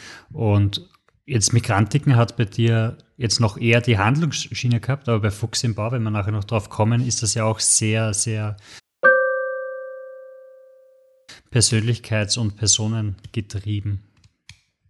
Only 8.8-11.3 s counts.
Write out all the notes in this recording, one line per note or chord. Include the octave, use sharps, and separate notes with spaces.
C5 C#5 D6 G6